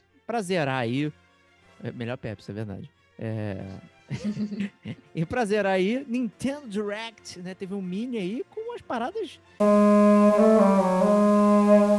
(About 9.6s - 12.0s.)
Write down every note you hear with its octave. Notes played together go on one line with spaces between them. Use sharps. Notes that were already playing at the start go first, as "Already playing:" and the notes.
Already playing: G#3
G#3
A3
G3
F#3
G#3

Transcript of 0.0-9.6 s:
pra zerar aí. é, melhor Pepsi, é verdade. É... e pra zerar aí, Nintendo Direct, né? Teve um mini aí com umas paradas